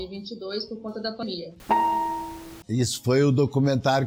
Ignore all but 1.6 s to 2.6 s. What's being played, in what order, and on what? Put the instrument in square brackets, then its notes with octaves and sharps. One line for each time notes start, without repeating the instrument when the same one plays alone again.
[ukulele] E4 A#5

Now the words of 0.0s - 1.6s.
2022, por conta da pandemia.